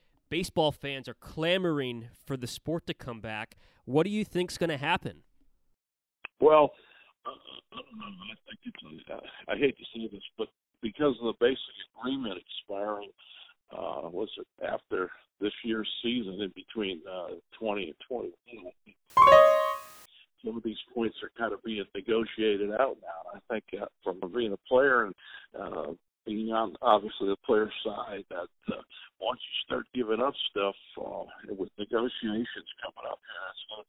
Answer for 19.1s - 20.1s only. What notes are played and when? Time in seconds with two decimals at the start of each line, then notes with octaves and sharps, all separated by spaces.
19.17 C6
19.22 C#6
19.27 C#5
19.32 D#5